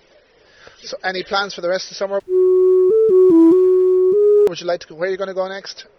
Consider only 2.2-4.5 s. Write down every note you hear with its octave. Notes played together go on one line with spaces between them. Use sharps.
F#4
A4
F#4
E4
F#4
G#4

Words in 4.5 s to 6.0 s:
Would you like to? Where are you going to go next?